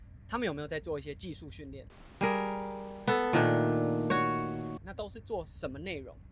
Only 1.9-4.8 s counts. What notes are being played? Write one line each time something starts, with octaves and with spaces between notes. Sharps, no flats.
G3 G#4 A#4
B3 A4
A#2 D#3 A3 D4
F#4 C#5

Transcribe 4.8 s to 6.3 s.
那都是做什么内容？